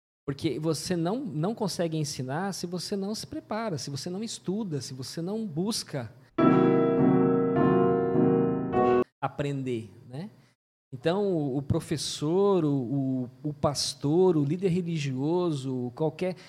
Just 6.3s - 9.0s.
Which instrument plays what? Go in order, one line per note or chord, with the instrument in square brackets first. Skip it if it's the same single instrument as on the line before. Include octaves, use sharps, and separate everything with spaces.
[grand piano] C3 D#3 F#3 A#3 E4
C3 D#3 F#3 A#3
C3 D#3 F#3 A#3 F4
C3 D#3 F#3 A#3
B2 G#3 B3 F#4